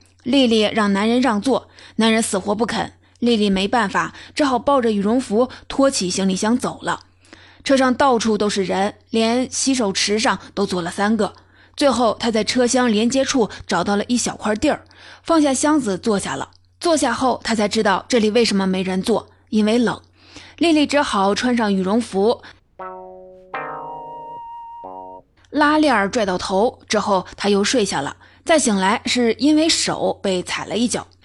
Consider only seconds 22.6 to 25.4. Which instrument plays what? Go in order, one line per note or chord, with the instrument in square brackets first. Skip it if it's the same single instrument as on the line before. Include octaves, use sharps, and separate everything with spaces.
[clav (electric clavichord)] F#3 E5
[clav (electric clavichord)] D3 D#3 C4 [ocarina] A#5
[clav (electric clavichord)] F#2